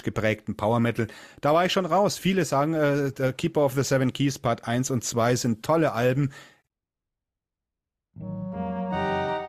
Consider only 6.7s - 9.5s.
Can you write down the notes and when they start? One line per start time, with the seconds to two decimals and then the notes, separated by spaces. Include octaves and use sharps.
8.16 A1 D#3 F#3
8.53 F2 G3 G#3 A#3
8.92 F#1 F2 E3 D#4 G4 F#5 A#5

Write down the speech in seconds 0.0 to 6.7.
geprägten Power Metal. Da war ich schon raus. Viele sagen, äh, Keeper of the Seven Keys Part 1 und 2 sind tolle Alben